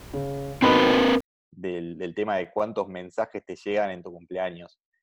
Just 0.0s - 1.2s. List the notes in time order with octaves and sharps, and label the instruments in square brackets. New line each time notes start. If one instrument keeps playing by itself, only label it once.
[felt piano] C#3
[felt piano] B2 D#4 B5 [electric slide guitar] C4 A#4 B4